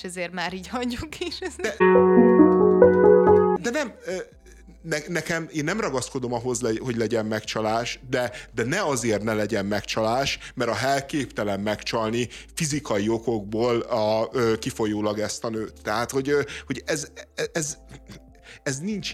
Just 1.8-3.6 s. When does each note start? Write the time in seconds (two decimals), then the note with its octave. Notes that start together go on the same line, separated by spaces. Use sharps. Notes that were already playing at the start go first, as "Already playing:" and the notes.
Already playing: F#3 G#4
1.95 B4
2.17 A#3
2.39 D#4
2.60 G#4
2.82 B4
3.04 G#4
3.27 G#4